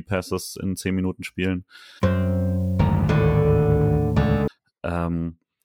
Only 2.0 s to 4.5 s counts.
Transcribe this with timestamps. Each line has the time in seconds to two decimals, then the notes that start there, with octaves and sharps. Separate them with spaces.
2.03 F#2 C4
2.79 G#1 D2 A#4
3.09 D#2 A2 D3
4.16 C#2 D3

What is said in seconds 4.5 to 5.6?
Ähm,